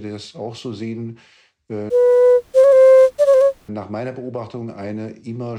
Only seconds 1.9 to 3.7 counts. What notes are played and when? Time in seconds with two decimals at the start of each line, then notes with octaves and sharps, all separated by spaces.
1.91 B4
2.55 C5
2.64 C#5
2.72 C5
3.19 D5
3.26 C#5
3.34 C5
3.41 C#5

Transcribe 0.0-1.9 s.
das auch so sehen, äh,